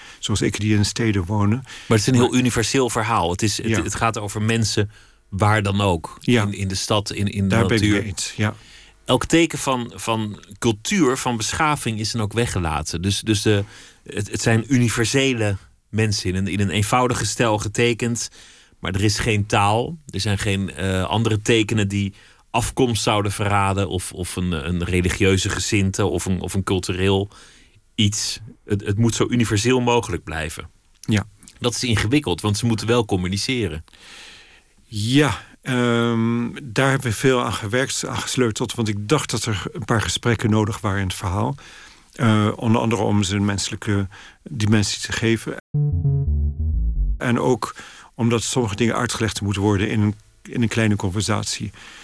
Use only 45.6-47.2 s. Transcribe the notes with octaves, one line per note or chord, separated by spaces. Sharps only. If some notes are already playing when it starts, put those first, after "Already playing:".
D3
F2
C#3
D2
D#2
A1
F#1